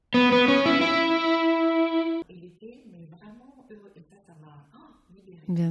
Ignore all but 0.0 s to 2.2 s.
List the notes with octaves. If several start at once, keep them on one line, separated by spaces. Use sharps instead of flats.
B3
B3
C#4
E4
E4